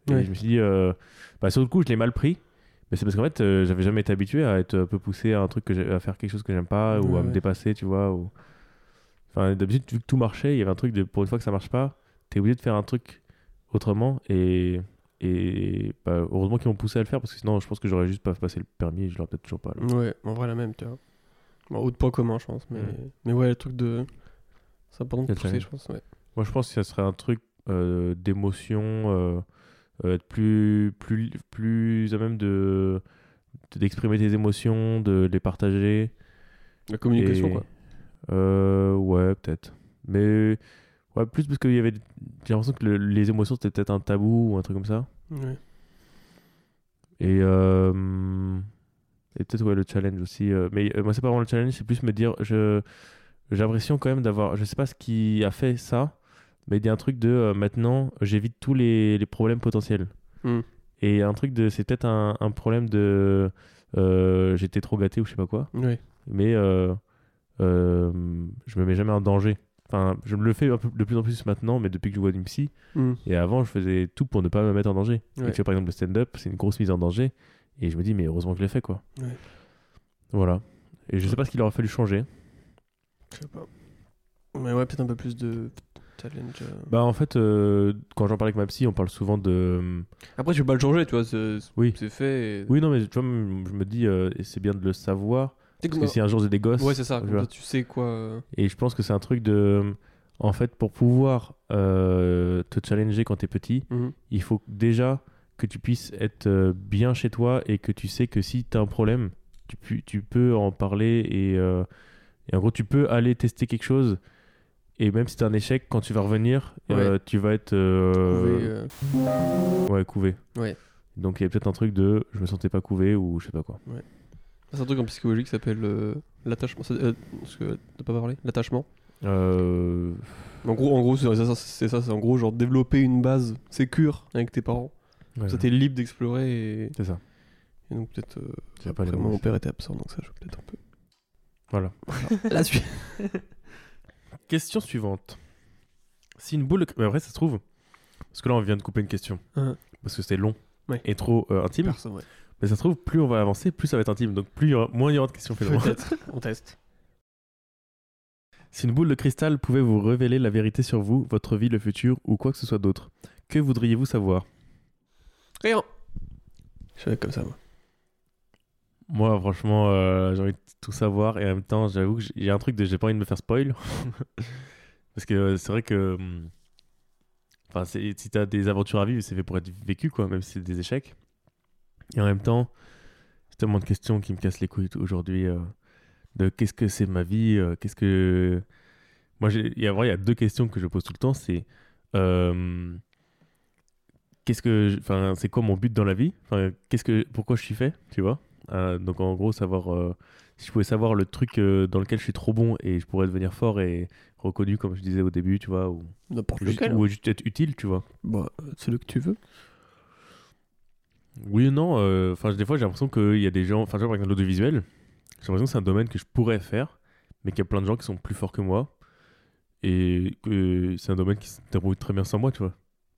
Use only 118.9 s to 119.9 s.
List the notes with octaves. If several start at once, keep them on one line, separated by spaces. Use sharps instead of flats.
C#3
C4
D#5
F3
F#3
F#4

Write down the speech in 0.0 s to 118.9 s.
Et Ouais. je me suis dit, euh, bah, sur le coup, je l'ai mal pris. Mais c'est parce qu'en fait, euh, j'avais jamais été habitué à être un peu poussé à un truc que j'ai- à faire quelque chose que j'aime pas ou Ouais, à me dépasser, tu vois. Ou... Enfin, d'habitude, vu que tout marchait, il y avait un truc de pour une fois que ça marche pas, t'es obligé de faire un truc autrement. Et, et bah, heureusement qu'ils m'ont poussé à le faire parce que sinon, je pense que j'aurais juste pas passé le permis et je l'aurais peut-être toujours pas. là. Ouais, en vrai, la même, tu vois. Bon, autre point commun, je pense. Mais, Mm. mais ouais, le truc de. C'est important de pousser, je pense. Ouais. Moi, je pense que ça serait un truc euh, d'émotion, euh, euh, être plus, plus, plus à même de d'exprimer tes émotions, de les partager. La communication, Et- quoi. Euh, ouais, peut-être. Mais ouais, plus parce qu'il y avait. J'ai l'impression que le- les émotions c'était peut-être un tabou ou un truc comme ça. Ouais. Et, euh, et peut-être ouais, le challenge aussi. euh, mais euh, moi, c'est pas vraiment le challenge, c'est plus me dire. Je, j'ai l'impression quand même d'avoir. Je sais pas ce qui a fait ça, mais il y a un truc de maintenant, j'évite tous les, les problèmes potentiels. Hmm. Et un truc de. C'est peut-être un, un problème de. j'étais trop gâté ou je sais pas quoi. Ouais. Mais je me mets jamais en danger. Enfin, je me le fais un peu de plus en plus maintenant, mais depuis que je vois une psy. Hmm. Et avant, je faisais tout pour ne pas me mettre en danger. Et Ouais. tu vois, par exemple, le stand-up, c'est une grosse mise en danger. Et je me dis, mais heureusement que je l'ai fait, quoi. Ouais. Voilà. Et je sais pas ce qu'il aurait fallu changer. Je sais pas. Mais ouais, peut-être un peu plus de challenge. euh. Bah, en fait, euh, quand j'en parle avec ma psy, on parle souvent de. Après, tu peux pas le changer, tu vois. C'est Oui. fait. et- Oui, non, mais tu vois, je me dis, euh, et c'est bien de le savoir. Parce que si un jour j'ai des gosses. Ouais, c'est ça. tu comme vois. ça, tu sais quoi. euh. Et je pense que c'est un truc de. En fait, pour pouvoir euh, te challenger quand t'es petit, Mhm. il faut déjà que tu puisses être euh, bien chez toi et que tu sais que si t'as un problème, tu, pu- tu peux en parler et, euh, et en gros, tu peux aller tester quelque chose. Et même si t'as un échec, quand tu vas revenir, euh, tu vas être. Couvé.